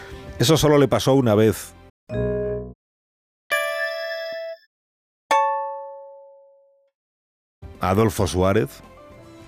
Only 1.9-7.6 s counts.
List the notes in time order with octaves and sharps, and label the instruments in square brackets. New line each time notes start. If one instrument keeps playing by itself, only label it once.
[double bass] B1 [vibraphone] G#4 D#5
[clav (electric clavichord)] D5 [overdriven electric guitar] E5 [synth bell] G#6 A6
[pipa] C#5 A5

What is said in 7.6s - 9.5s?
a Adolfo Suárez,